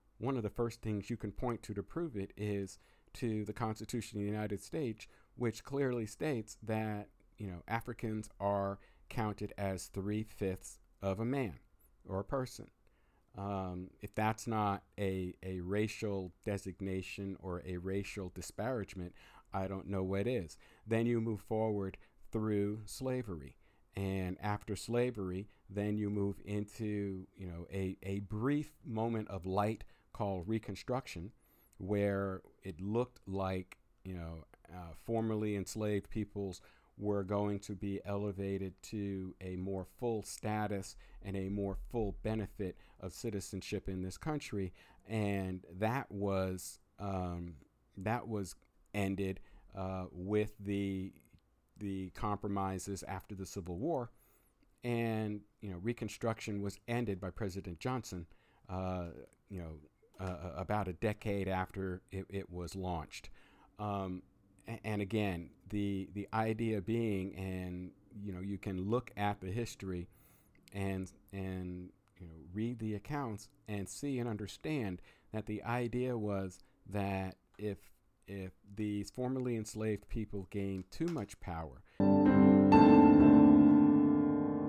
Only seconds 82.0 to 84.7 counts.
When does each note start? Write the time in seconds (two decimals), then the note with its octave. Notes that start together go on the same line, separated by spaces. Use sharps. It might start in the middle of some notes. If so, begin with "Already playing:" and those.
Already playing: G2 D3 G3 C4 A5
82.26 G2 D3 G3 C4
82.72 D#2 D3 A3 C4 A5
83.18 D#2 D3 A3 C4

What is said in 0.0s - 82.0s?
one of the first things you can point to to prove it is to the Constitution of the United States, which clearly states that you know Africans are counted as three fifths of a man or a person. Um, if that's not a, a racial designation or a racial disparagement, I don't know what is. Then you move forward through slavery and after slavery then you move into you know a, a brief moment of light called reconstruction where it looked like you know uh, formerly enslaved peoples were going to be elevated to a more full status and a more full benefit of citizenship in this country. And that was um, that was ended uh, with the the compromises after the Civil War, and you know Reconstruction was ended by President Johnson. Uh, you know, uh, about a decade after it, it was launched, um, and again, the the idea being, and you know, you can look at the history, and and you know, read the accounts and see and understand that the idea was that if if these formerly enslaved people gained too much power,